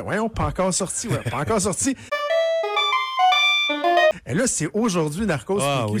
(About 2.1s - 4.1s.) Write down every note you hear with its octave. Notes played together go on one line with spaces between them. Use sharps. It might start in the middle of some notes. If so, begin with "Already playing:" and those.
D5
E5
G#4
D6
C6
F#5
D6
D4
F4
D#5